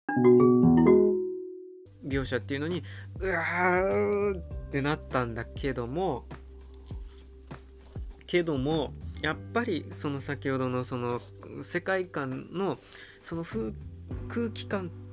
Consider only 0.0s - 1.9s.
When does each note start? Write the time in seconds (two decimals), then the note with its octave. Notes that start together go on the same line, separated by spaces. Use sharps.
0.09 D4
0.16 B2
0.24 F#4
0.40 B2 G#4
0.63 E2
0.77 E4
0.86 G#3 F#4